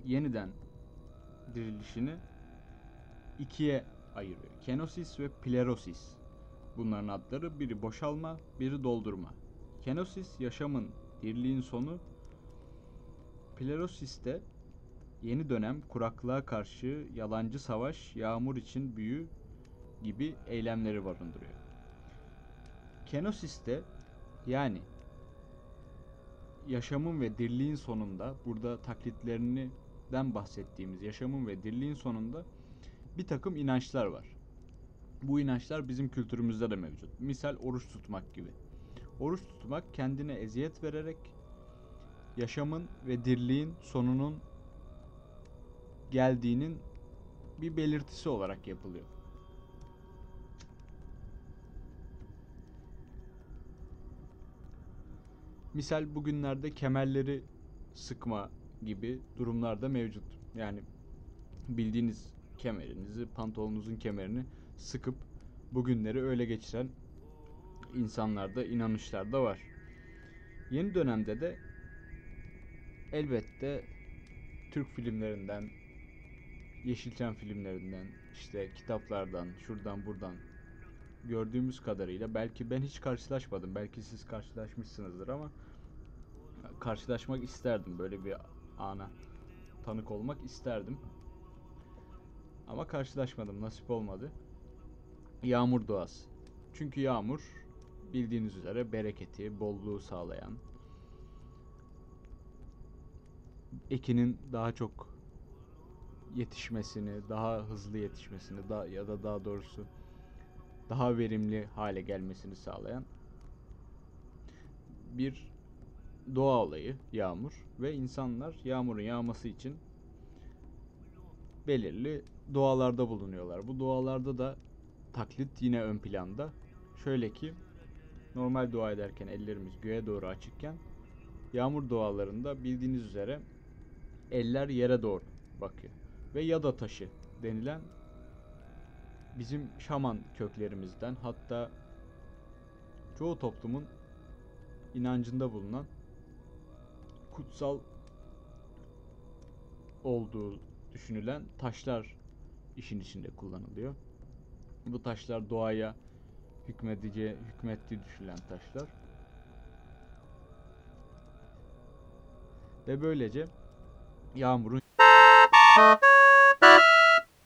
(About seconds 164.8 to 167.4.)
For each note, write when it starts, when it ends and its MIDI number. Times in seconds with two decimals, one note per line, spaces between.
164.99 165.44 69
164.99 165.44 72
164.99 165.44 82
165.53 165.76 81
165.53 165.76 82
165.53 165.76 85
165.53 165.76 86
165.77 165.93 57
165.77 165.93 75
166.03 166.51 73
166.62 166.77 64
166.62 166.77 66
166.62 166.77 74
166.62 166.77 76
166.62 166.77 89
166.62 166.77 90
166.77 167.17 76
166.77 167.17 89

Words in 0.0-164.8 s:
yeniden dirilişini ikiye ayırıyor. Kenosis ve Plerosis. Bunların adları biri boşalma, biri doldurma. Kenosis yaşamın, diriliğin sonu. Plerosis de yeni dönem kuraklığa karşı yalancı savaş, yağmur için büyü gibi eylemleri barındırıyor. Kenosis de yani yaşamın ve dirliğin sonunda burada taklitlerinden bahsettiğimiz yaşamın ve dirliğin sonunda bir takım inançlar var. Bu inançlar bizim kültürümüzde de mevcut. Misal oruç tutmak gibi. Oruç tutmak kendine eziyet vererek yaşamın ve dirliğin sonunun geldiğinin bir belirtisi olarak yapılıyor. Misal bugünlerde kemerleri sıkma gibi durumlar da mevcut. Yani bildiğiniz kemerinizi, pantolonunuzun kemerini sıkıp bugünleri öyle geçiren insanlarda, inanışlar da var. Yeni dönemde de elbette Türk filmlerinden, Yeşilçam filmlerinden, işte kitaplardan, şuradan buradan gördüğümüz kadarıyla belki ben hiç karşılaşmadım. Belki siz karşılaşmışsınızdır ama karşılaşmak isterdim böyle bir ana tanık olmak isterdim. Ama karşılaşmadım, nasip olmadı. Yağmur doğası. Çünkü yağmur bildiğiniz üzere bereketi, bolluğu sağlayan, ekinin daha çok yetişmesini, daha hızlı yetişmesini da ya da daha doğrusu daha verimli hale gelmesini sağlayan bir doğa olayı yağmur ve insanlar yağmurun yağması için belirli dualarda bulunuyorlar. Bu dualarda da taklit yine ön planda. Şöyle ki normal dua ederken ellerimiz göğe doğru açıkken yağmur dualarında bildiğiniz üzere eller yere doğru bakıyor. Ve yada taşı denilen bizim şaman köklerimizden hatta çoğu toplumun inancında bulunan kutsal olduğu düşünülen taşlar işin içinde kullanılıyor. Bu taşlar doğaya hükmedici, hükmettiği düşünülen taşlar. Ve böylece yağmurun